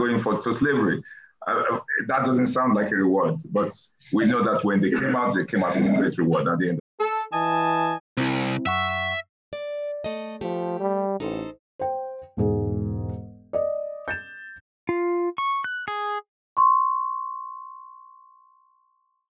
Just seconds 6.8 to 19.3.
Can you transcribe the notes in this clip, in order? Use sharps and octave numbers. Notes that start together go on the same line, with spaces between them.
A4
E3 D#5 G#5 A5
C2 C4 E4
F#2 E5 F#5 C#6
D5
A3 D#5
F3 A3 G4
G3
A1 D#4 A4 C5
C5 G5
E1 G#2 G#4
D5 D#5
G6 A6 E7
F4
C#6
F#6
G#4
C6 C#6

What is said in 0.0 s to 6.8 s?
going for to slavery. Uh, that doesn't sound like a reward, but we know that when they came out, they came out with a great reward at the end